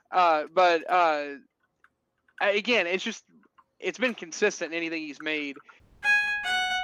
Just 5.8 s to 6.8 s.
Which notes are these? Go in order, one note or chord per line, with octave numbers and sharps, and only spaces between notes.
G#5
F#5